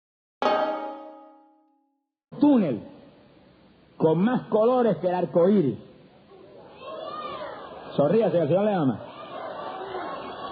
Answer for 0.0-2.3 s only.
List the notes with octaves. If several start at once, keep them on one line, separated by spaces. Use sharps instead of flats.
C#4 D#4